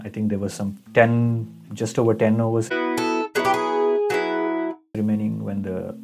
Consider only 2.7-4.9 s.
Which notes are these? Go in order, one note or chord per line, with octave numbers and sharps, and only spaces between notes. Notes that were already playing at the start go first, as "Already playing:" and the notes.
Already playing: F#3 B3 E4
A4
F#3 B3 E4 G#4
G4
G#4
F#3 B3 E4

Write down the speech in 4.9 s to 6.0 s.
remaining when the